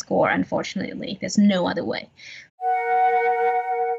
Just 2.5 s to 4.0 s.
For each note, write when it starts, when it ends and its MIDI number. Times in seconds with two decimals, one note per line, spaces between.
2.61 3.93 70
2.61 3.93 78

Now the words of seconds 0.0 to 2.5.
score, unfortunately. There's no other way.